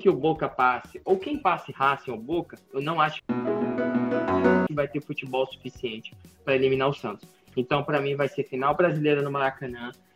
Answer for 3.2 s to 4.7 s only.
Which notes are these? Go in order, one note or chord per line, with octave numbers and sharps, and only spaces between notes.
B2
G#3 E4
B2
B3 E4
B2
B3 E4
F#2
F#3 B3